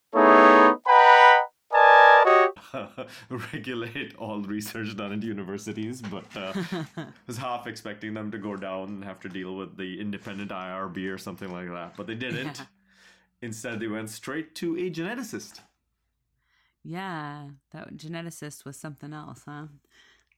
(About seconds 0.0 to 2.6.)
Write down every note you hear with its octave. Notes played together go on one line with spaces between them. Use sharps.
A3 B3 D#4 E4 G#4 C#5
B4 D#5 F#5 G5 A#5 B5
A#4 B4 D5 D#5 G#5 A5
F#4 G4 C#5 D#5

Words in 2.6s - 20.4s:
uh, regulate all research done at universities. But uh, I was half expecting them to go down and have to deal with the independent IRB or something like that, but they didn't. Yeah. Instead, they went straight to a geneticist. Yeah, that geneticist was something else, huh?